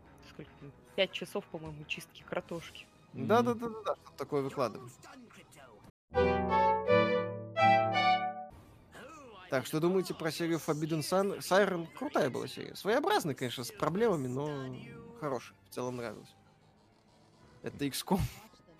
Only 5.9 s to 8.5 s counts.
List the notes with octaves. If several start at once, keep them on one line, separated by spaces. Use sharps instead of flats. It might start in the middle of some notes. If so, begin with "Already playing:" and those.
E2 B2 F#3 G4 B4
A4 C#5
A2 F#3 B4 D5
A2 F#3 E5 G5
D5 F#5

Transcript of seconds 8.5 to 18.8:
Так, что думаете про серию Forbidden Sun? Siren крутая была серия. Своеобразная, конечно, с проблемами, но хорошая. В целом нравилась. Это XCOM.